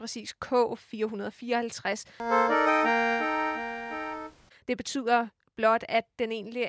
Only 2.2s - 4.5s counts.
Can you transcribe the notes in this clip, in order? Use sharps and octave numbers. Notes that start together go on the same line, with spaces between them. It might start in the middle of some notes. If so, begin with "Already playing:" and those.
Already playing: A#3
A4 C5
D#4 A4 A#4 D5
D#5 G5
A#3 G5 A#5
D#4 A4
A#3
D#4 A4